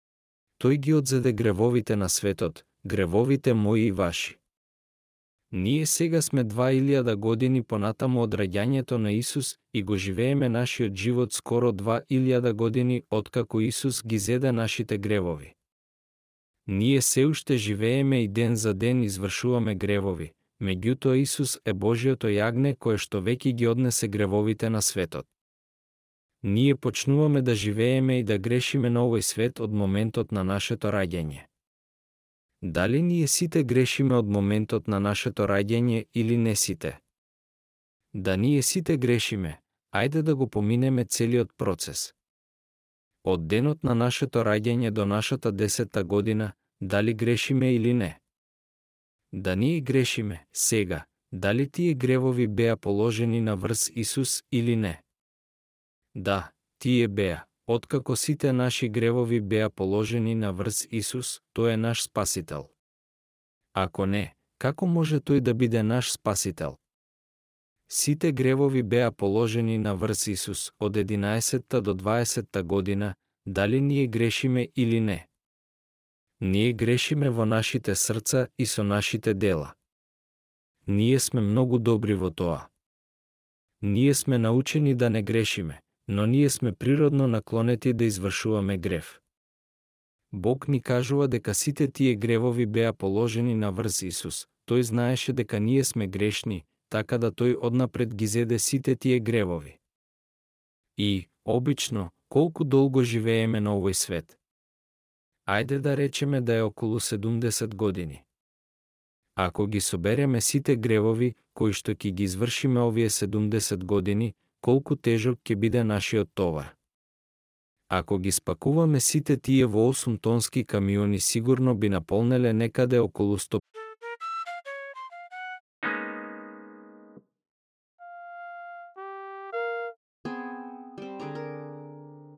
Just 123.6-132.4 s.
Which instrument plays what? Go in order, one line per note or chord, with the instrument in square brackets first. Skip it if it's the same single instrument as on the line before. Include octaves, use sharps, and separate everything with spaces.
[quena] A4
A#4
E6
F5
C#5
C6
F5
F#5
[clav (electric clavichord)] G#3 A#3 B3 C#4 D#4
[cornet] F5
G4
[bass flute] A#4 [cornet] F5
[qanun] B3 C4 G#4
G3 C4
D3 G#4 D5 A#5
A#4